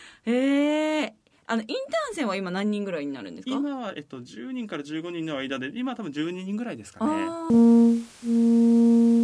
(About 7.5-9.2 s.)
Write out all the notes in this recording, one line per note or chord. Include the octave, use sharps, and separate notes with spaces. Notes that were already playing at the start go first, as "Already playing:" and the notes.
Already playing: A#3
A#3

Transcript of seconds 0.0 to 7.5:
へえあのインターン生は今何人ぐらいになるんですか？今は、えっと、10人から15人の間で今多分12人ぐらいですかね。